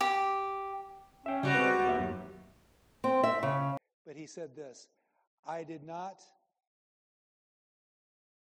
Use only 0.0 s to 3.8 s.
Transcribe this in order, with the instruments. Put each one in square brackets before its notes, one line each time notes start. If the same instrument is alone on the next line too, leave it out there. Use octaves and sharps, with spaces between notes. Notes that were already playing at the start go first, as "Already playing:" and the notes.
[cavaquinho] G4
[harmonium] C#4 [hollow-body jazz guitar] E5 G5
[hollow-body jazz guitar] C#3 [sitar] G3 F#4
[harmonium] G#3 C4 [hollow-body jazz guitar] B4
[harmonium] D#2
[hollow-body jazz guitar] B3 G4 E5
F#2
[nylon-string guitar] C4
E5
C#3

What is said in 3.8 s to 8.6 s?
But he said this I did not.